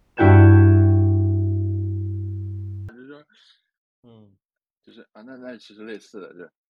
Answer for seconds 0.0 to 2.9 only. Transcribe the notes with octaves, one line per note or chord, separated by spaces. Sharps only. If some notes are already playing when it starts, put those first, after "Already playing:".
G2 E4 F#4 G5 G#6 E7